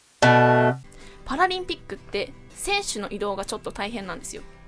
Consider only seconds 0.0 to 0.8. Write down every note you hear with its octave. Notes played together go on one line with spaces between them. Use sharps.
B2 A3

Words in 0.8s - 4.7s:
パラリンピックって選手の移動がちょっと大変なんですよ。